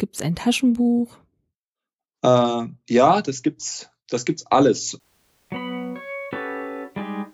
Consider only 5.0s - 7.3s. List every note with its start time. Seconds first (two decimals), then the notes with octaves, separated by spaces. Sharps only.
5.52 F#3 B3 B5
5.96 C#5
6.33 C#4 F#4 G4 A4 B4
6.96 G3 G#3 D#4 G4